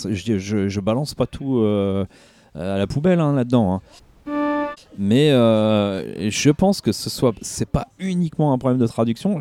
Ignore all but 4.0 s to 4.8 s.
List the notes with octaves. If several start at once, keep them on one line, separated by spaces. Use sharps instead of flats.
D4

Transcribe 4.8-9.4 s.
Mais je pense que ce soit, c'est pas uniquement un problème de traduction.